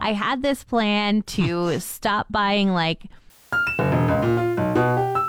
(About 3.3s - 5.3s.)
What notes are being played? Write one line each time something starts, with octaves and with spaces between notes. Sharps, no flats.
F6
E7
F#1
E1
C#2
A#2
F4
B1
B2
G4
E6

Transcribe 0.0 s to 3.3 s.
I had this plan to stop buying like